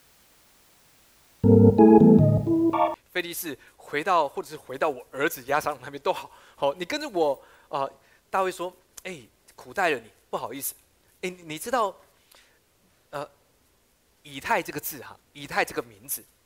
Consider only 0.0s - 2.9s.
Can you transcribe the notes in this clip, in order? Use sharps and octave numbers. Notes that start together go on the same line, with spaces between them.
G#2 G3 A#3 C4 A4 A#4
A3 E4 G#4 A4 G#5
E3 G3 A3 B3 A4
A2 D3 D#5
E4
D#5 F5 A5 A#5 C#6 D6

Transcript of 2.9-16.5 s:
菲利士，回到或者是回到我儿子亚沙那边都好。好，你跟着我啊。”大卫说：“哎，苦待了你，不好意思。哎，你知道，呃，以太这个字哈，以太这个名字，